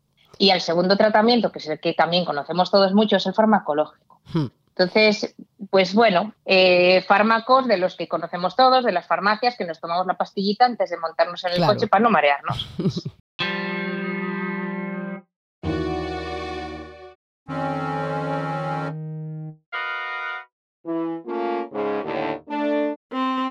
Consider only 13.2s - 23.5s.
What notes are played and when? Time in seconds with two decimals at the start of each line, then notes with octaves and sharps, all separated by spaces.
13.40 F3 G3
15.63 D#2 E3 F#4 D5
17.48 F2 D#3 C4 C#4
19.73 F#4 A#4 B4 D#5 F5 F#5
20.86 E3
21.26 A3 A#3 C#4 F4
21.72 G#2 C#3
22.03 D#2 A2 D3
22.49 A3 D4
23.13 C4